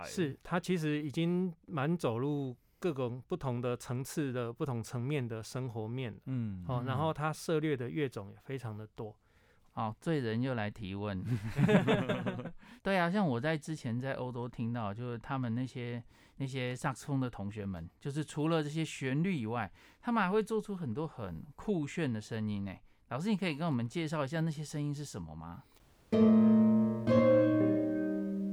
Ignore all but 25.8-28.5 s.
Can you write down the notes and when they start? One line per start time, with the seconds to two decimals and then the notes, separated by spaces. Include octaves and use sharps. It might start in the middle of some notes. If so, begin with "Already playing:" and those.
26.13 A#2 A3 A#4 D#5
27.07 A#2 D#4 C5 C#5
27.61 G3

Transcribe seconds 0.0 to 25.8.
哎，是，它其实已经蛮走入各种不同的层次的不同层面的生活面了。嗯，哦，然后它涉猎的乐种也非常的多。好，罪人又来提问。对啊，像我在之前在欧洲听到，就是他们那些那些萨克斯风的同学们，就是除了这些旋律以外，他们还会做出很多很酷炫的声音呢。老师，你可以跟我们介绍一下那些声音是什么吗？